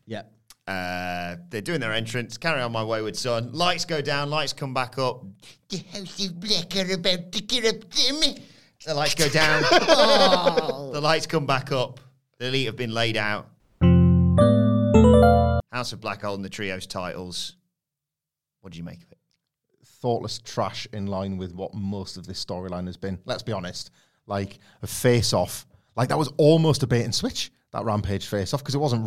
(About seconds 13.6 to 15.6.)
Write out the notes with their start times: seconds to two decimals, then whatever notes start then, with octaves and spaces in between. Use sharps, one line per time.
13.81 F2 C3 F3
14.37 A2 G#3 B3 D5
14.94 E2 B2 A3 A4
15.04 B4
15.14 D5
15.23 F5